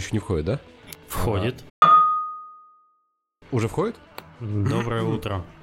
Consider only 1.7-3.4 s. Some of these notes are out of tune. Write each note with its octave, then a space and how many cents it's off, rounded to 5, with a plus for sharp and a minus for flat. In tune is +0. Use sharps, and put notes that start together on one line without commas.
D#6 -5